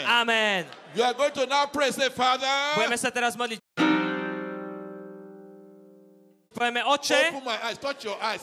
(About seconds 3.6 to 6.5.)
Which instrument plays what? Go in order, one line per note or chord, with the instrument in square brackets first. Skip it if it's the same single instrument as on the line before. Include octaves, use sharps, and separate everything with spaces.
[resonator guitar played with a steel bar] F3 G3 C4 D#4 F#4 D5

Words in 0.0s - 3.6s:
Amen. You are going to now pray. Say, Father, Budeme sa teraz modliť.